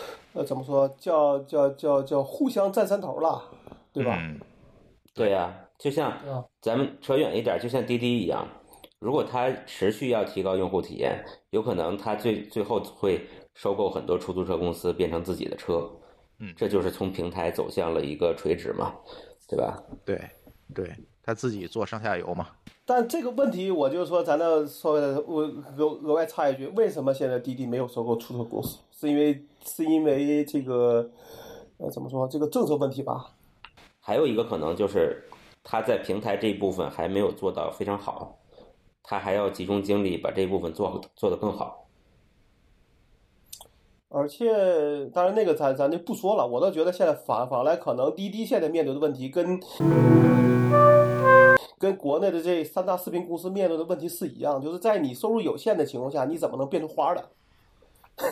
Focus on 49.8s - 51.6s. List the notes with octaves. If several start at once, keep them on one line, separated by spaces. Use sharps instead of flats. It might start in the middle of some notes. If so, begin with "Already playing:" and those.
Already playing: D3 E3 F#3
B2
A2
B2
D5
C5